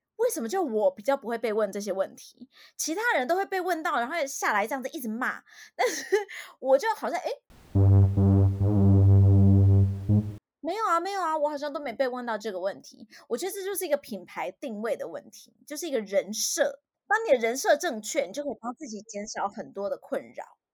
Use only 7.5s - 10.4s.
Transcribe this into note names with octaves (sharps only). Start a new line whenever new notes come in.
G2
G2
G2
G#2
G2
G#2